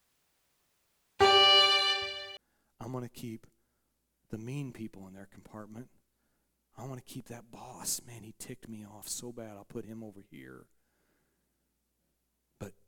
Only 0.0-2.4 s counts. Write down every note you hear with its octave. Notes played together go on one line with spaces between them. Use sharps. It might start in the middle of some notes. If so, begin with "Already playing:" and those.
G4 D5